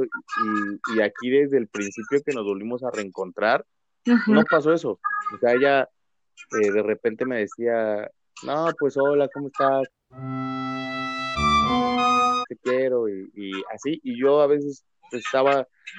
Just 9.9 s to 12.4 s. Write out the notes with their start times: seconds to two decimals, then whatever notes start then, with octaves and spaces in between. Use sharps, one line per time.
10.15 C3 E5
11.36 D2 D6
11.66 B3 C6
11.98 D#6